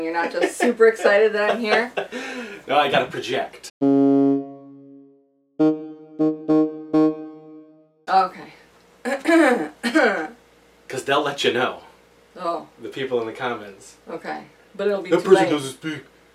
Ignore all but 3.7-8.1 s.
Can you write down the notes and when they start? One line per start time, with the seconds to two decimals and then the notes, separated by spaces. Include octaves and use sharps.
3.82 C#3
5.60 D#3
6.19 D#3
6.49 D#3
6.94 D#3